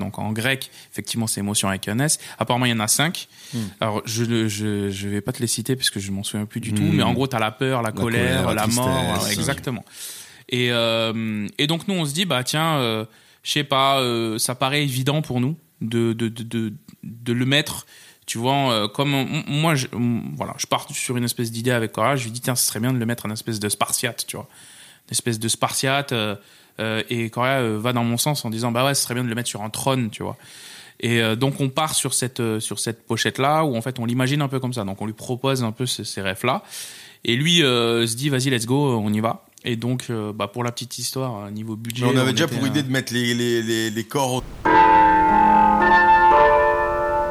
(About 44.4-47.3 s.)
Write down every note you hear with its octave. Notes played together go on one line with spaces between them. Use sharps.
F3 D#4 A4 B4
G#3
F4 A5
A4 B4 D5